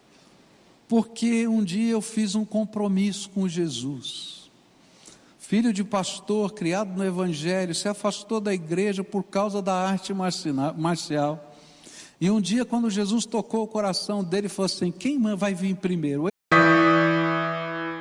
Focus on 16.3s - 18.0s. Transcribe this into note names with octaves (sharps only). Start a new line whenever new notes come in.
E3 D5 C#6 D#6 G6 B6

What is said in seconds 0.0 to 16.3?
porque um dia eu fiz um compromisso com Jesus. Filho de pastor, criado no Evangelho, se afastou da igreja por causa da arte marcial. E um dia, quando Jesus tocou o coração dele, falou assim: Quem vai vir primeiro,